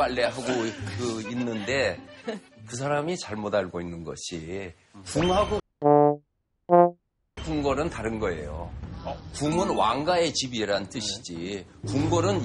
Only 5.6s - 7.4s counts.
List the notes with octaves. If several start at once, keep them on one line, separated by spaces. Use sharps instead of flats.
D3
F3